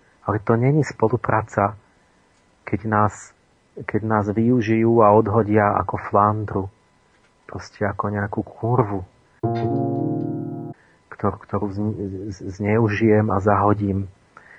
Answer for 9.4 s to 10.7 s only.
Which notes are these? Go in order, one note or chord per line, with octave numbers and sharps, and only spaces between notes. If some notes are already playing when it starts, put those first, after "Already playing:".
A#2
A#2
C#3
D#3